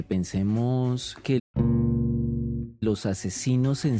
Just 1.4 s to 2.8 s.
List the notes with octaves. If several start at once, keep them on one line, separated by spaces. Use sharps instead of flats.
C#2 A#2